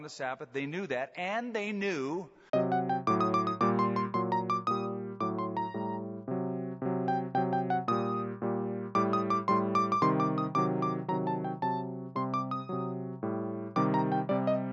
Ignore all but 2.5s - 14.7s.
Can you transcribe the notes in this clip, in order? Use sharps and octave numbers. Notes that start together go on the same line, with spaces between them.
C3 F#3 D#5
F#5
G5
A2 F#3 D6
D#6
D6
D#6
A#2 G3 D6
C6
C6
A#2 F#3 C6
A#5
D6
A#2 G3 D#6
A2 F#3 D6
C6
A#5
A2 G3
C3 F#3
C3 F#3
G5
C3 F#3 G5
G5
F#5
A#2 G3 D#6
A#2 G3
A2 G3 D6
D#6
D6
A2 G3 C6
D6
D6
C3 D#3 G3 C6
D6
D#6
C3 D#3 F#3 D6
D6
C3 D#3 F#3 A#5
A5
G5
C3 F#3 A5
C3 G3 C6
D6
D#6
C3 F#3
A2 G3
C3 D#3 G3 D6
A#5
G5
C3 G3 D5
D#5